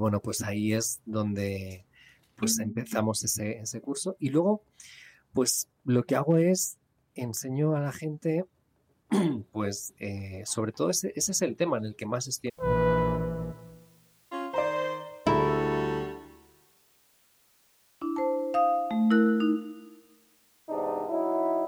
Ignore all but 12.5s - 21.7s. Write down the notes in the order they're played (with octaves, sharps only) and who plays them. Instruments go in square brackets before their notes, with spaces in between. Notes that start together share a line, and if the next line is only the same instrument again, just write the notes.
[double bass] A#1 E3 [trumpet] B4
[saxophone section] C#4 F4
[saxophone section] D#3 C5 [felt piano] D5 A#5
[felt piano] D2 G#4 A#5 [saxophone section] G3 F#4 A4 [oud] E4
[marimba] D4 E4
C5 A5
F5 D#6
A3
E4 A#4 F#6
D#4
[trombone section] E2 G#2 C3 D4 D#4
F#3 D#4 E4